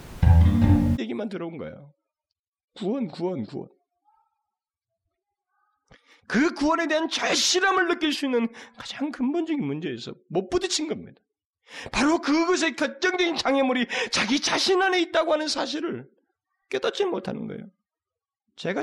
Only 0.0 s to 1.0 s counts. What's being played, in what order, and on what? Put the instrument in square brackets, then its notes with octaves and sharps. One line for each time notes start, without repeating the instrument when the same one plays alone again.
[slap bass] E2
G2 A#3
F#1 F2 A#3 D4